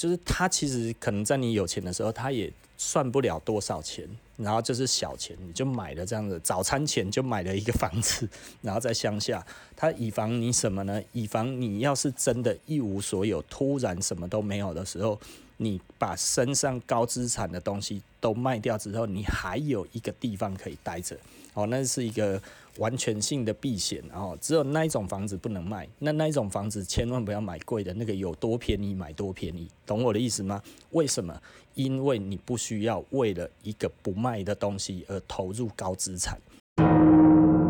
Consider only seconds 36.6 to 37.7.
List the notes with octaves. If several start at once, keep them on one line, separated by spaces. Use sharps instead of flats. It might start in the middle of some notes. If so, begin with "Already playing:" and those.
D#1 A1 F2 D#4 A#6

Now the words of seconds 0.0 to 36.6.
就是他其实可能在你有钱的时候，他也算不了多少钱，然后就是小钱，你就买了这样子，早餐钱就买了一个房子，然后在乡下，他以防你什么呢？以防你要是真的一无所有，突然什么都没有的时候。你把身上高资产的东西都卖掉之后，你还有一个地方可以待着，哦，那是一个完全性的避险，然后只有那一种房子不能卖，那那一种房子千万不要买贵的，那个有多便宜买多便宜，懂我的意思吗？为什么？因为你不需要为了一个不卖的东西而投入高资产，